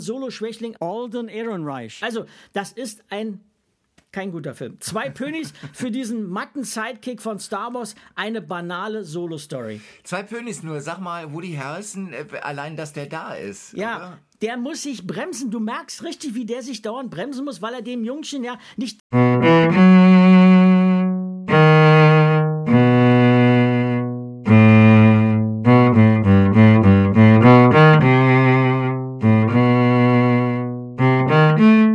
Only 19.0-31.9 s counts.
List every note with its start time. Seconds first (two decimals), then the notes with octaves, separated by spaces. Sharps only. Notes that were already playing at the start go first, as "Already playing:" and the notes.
19.13 B2
19.43 E3
19.72 F#3
21.50 D#3
22.69 B2
24.47 A2
25.66 B2
25.95 A2
26.25 G2
26.54 A2
26.84 G2
27.14 A2
27.43 B2
27.73 D#3
28.02 C3
29.21 A2
29.51 B2
30.99 C3
31.29 D#3
31.59 A3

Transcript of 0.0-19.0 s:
Solo-Schwächling Alden Ehrenreich. Also das ist ein kein guter Film. Zwei Pönis für diesen matten Sidekick von Star Wars, eine banale Solo-Story. Zwei Pönis nur. Sag mal, Woody Harrelson, äh, allein, dass der da ist. Ja, oder? Der muss sich bremsen. Du merkst richtig, wie der sich dauernd bremsen muss, weil er dem Jungchen ja nicht